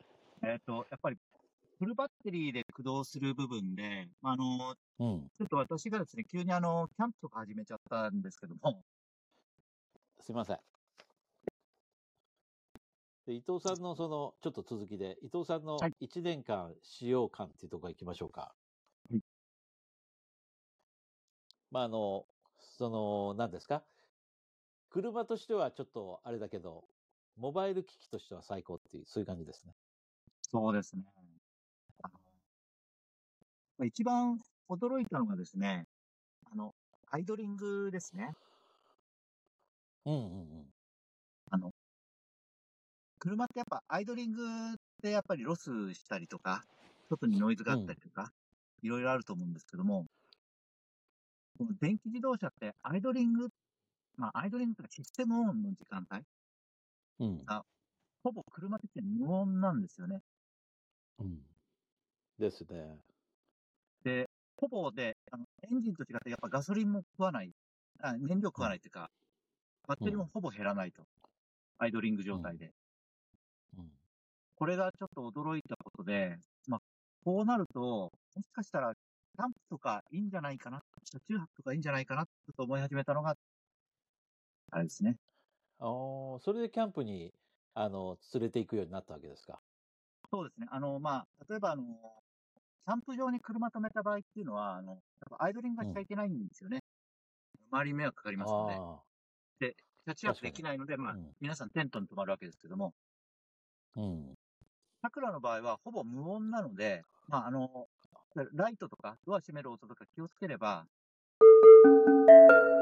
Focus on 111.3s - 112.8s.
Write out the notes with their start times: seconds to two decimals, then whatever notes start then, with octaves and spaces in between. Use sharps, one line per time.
111.41 A4
111.63 A4
111.84 C#4
112.07 C#4
112.28 E5
112.49 B4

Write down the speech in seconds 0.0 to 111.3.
えっ、と、やっぱりフルバッテリーで駆動する部分で、あの、うん、ちょっと私がですね、急にあの、キャンプとか始めちゃったんですけども。すいません。で伊藤さんのその、ちょっと続きで、伊藤さんの1年間使用感っていうところ行きましょうか。はい。まあ、あの、その、何ですか？車としてはちょっとあれだけど、モバイル機器としては最高っていう、そういう感じですね。そうですね。あの、一番驚いたのがですね、あの、アイドリングですね。うんうんうん。あの、車ってやっぱアイドリングでやっぱりロスしたりとか、外にノイズがあったりとか、いろいろあると思うんですけども、この電気自動車ってアイドリング、まあアイドリングとかシステムオンの時間帯うん。が、ほぼ車的に無音なんですよね。うん。ですね。で、ほぼで、あの、エンジンと違ってやっぱガソリンも食わない、あ燃料食わないっていうか、バッテリーもほぼ減らないと。アイドリング状態で。うん。これがちょっと驚いたことで、まあ、こうなると、もしかしたら、キャンプとかいいんじゃないかな、車中泊とかいいんじゃないかな、ちょっと思い始めたのが、あれですね。ああ、それでキャンプに、あの、連れて行くようになったわけですか？そうですね。あの、まあ、例えばあの、キャンプ場に車止めた場合っていうのは、あの、アイドリングがしちゃいけないんですよね。うん、周りに迷惑かかりますので。で、車中泊できないので、まあ、うん、皆さんテントに泊まるわけですけども。うん。桜の場合はほぼ無音なので、まあ、あの、ライトとか、ドア閉める音とか気をつければ、